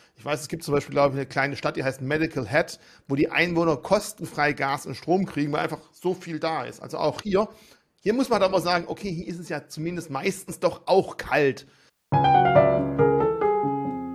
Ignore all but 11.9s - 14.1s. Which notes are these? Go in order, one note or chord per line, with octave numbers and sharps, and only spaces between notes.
C#2 G#5
G5
F#3 F#5
F5
C#2 D5 E5
C#3
C#2 G#4 A#4
E3 A4
G3 G#4
C#3
F2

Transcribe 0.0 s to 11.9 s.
Ich weiß, es gibt zum Beispiel, glaube ich, eine kleine Stadt, die heißt Medical Head, wo die Einwohner kostenfrei Gas und Strom kriegen, weil einfach so viel da ist. Also auch hier, hier muss man aber sagen, okay, hier ist es ja zumindest meistens doch auch kalt.